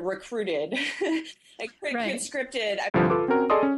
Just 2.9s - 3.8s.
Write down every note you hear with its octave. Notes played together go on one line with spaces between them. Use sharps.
C2 G2 D3 F3
F4 A4 B4 D6
C4 C#4 F#4 A#4
G#4 A4 D5 D#5 C6 D#6
C#4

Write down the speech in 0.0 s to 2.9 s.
recruited, like right. conscripted. I